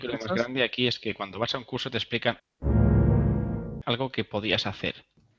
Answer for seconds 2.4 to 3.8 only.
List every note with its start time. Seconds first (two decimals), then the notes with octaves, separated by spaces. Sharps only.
2.63 G#1 C#2 A2 E3 F3 A#3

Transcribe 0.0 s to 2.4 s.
creo más empresas- grande aquí es que cuando vas a un curso te explican